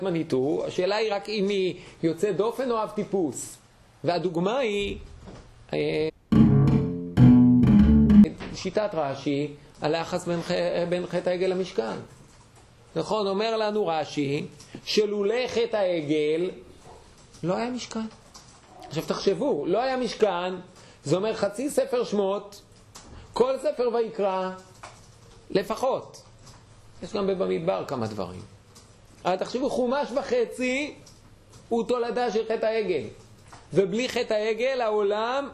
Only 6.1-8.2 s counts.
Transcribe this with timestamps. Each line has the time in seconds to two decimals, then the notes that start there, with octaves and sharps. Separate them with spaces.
6.32 G#1 C#3
6.67 F2
7.17 F2 B2
7.63 G#3 C#4
7.79 D2
8.10 G#3